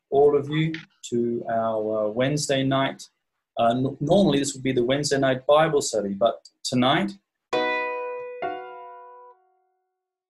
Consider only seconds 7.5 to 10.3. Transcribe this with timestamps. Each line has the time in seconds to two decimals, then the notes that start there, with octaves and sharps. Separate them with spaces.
7.53 B3 D#4 F#4 B4
8.42 F#4 F5